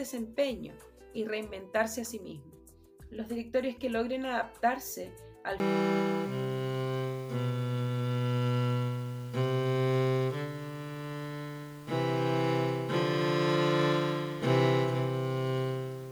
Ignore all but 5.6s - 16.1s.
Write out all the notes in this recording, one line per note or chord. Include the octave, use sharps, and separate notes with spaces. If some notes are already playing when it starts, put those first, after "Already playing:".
Already playing: E3 G3
C3
B2
C3
D3
C3 E3
D3 F3
C3 E3
C3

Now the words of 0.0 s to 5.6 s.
desempeño y reinventarse a sí mismos. Los directores que logren adaptarse al